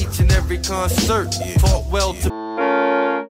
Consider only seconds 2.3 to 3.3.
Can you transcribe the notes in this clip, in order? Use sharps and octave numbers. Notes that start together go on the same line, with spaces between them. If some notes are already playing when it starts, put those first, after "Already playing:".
Already playing: A2
A3 C#4 F4 A#4 C#5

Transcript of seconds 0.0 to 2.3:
each and every concert. Taught well to